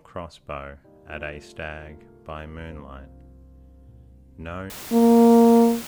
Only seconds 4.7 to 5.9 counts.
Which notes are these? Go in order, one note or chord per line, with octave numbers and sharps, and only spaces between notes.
A#3